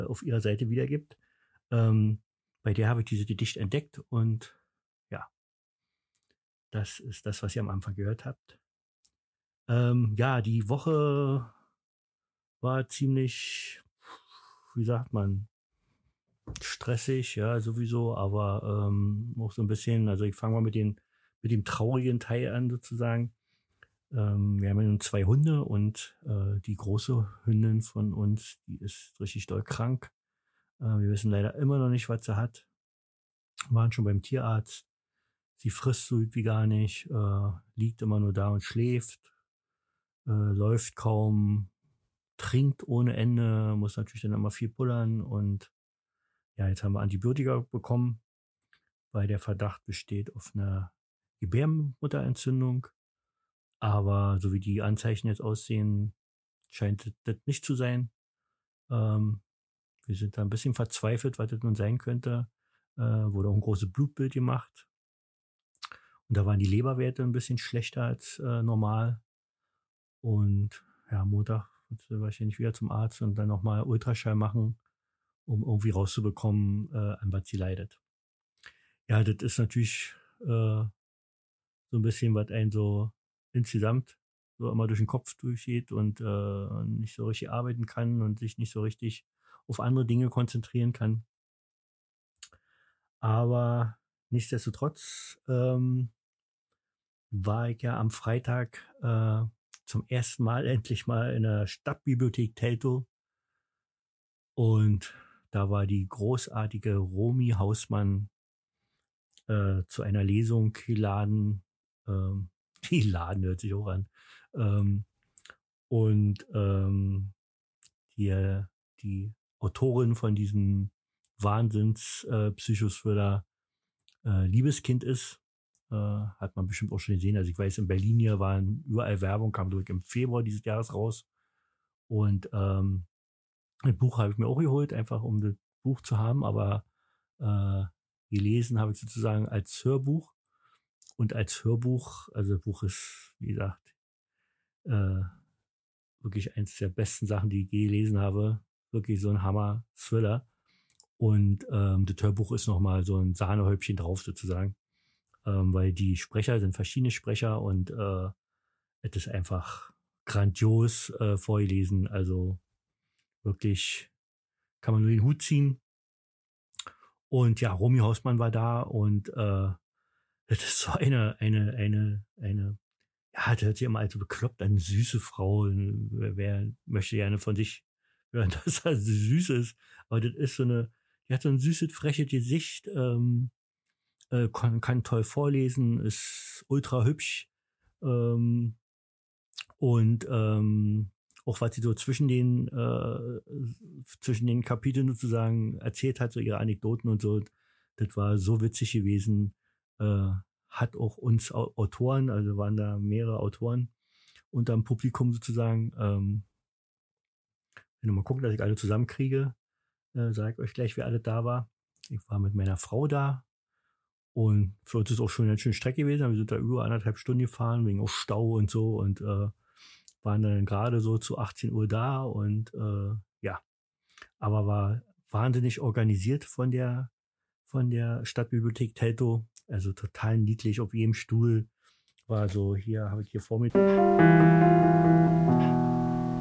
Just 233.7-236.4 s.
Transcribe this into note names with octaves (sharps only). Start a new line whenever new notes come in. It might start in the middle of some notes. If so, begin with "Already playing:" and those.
G3
F4
E3
E3
F4
E3
E3
E3
B2